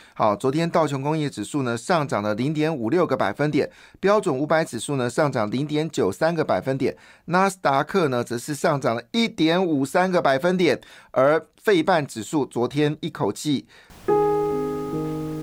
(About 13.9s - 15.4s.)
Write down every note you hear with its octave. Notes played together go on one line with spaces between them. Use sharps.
D#3 G#4 G#5
C4
D#3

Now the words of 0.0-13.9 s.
好，昨天道琼工业指数呢上涨了零点五六个百分点，标准五百指数呢上涨零点九三个百分点，纳斯达克呢则是上涨了一点五三个百分点，而费半指数昨天一口气